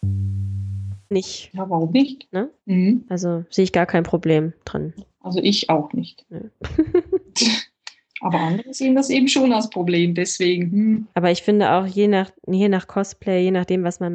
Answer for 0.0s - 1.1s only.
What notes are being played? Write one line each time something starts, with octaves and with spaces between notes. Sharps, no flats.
G2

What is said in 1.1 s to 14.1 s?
nicht? ja, warum nicht? Ne? Mhm. Also sehe ich gar kein Problem dran. Also ich auch nicht. Nö. Aber andere sehen das eben schon als Problem. Deswegen, hm, Aber ich finde auch, je nach, je nach Cosplay, je nachdem, was man